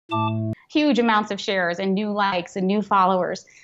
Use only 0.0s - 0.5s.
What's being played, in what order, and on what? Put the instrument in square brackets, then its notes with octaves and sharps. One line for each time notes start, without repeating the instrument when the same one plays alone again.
[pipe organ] A2 A3 A5 D6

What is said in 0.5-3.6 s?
huge amounts of shares and new likes and new followers.